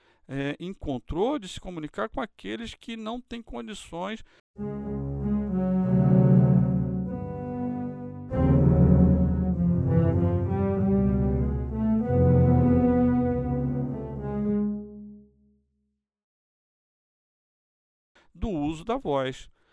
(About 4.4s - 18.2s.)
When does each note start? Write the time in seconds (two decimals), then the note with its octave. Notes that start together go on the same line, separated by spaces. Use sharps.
4.59 C#2 C#3 G#3
5.22 G#3
5.53 F#3
5.83 D2 C3
7.07 G1 G2 B3
8.32 F1 D#2 C#3 C4
8.63 F#3
9.55 G1 F2 C3 F3
9.87 E3
10.19 F3
10.50 G3
10.80 C#2 B2 G3
11.43 G#3
11.74 A3
12.04 F1 E2 C3 B3
13.28 C#2 C3
13.91 A3
14.22 G#3